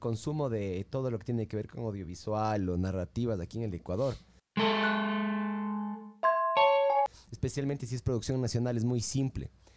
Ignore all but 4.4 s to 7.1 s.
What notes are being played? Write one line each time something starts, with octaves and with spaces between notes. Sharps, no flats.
G#3 A4
F#6
E5 C6 G#6
C#5 A5
G#5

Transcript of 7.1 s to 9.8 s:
especialmente si es producción nacional, es muy simple.